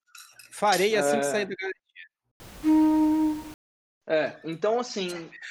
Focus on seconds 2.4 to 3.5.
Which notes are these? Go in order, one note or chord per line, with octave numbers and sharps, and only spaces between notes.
D#4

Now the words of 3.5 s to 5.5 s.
É, então assim,